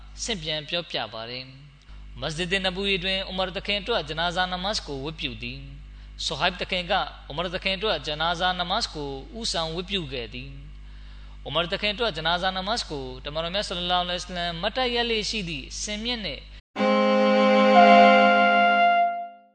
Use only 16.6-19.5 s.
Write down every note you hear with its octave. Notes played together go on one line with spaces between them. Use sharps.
G#3 C4
F5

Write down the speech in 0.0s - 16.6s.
ဆင့်ပြန်ပြောပြပါတယ်။မစဂျစ်နဘူရီတွင်ဥမာတခင်တို့ဂျနာဇာနမတ်ကိုဝတ်ပြုသည်။ဆိုဟိုက်တခင်ကဥမာတခင်တို့ဂျနာဇာနမတ်ကိုဥဆောင်ဝတ်ပြုခဲ့သည်။ဥမာတခင်တို့ဂျနာဇာနမတ်ကိုတမန်တော်မြတ်ဆလလောလဟ်အလัยဟ်မတ်တရလေးရှိသည့်စင်မြင့်နှင့်